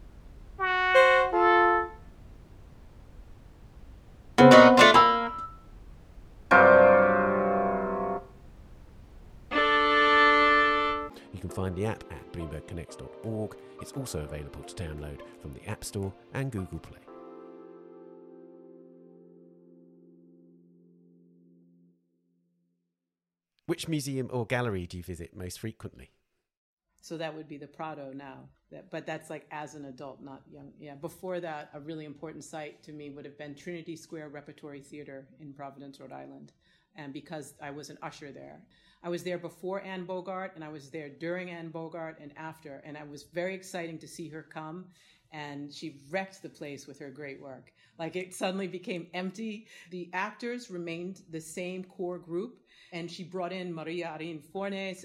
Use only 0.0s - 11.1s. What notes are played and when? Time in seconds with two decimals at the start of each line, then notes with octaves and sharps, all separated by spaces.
0.60 F#4
0.95 C5
1.33 F4 A4
4.38 C#3 B3 C4
4.51 A#2 D#4 F#4
4.77 A3 D4 F4
4.94 A#3 B5 E6
6.51 G2 C3 F#3 F4
9.51 D4 A4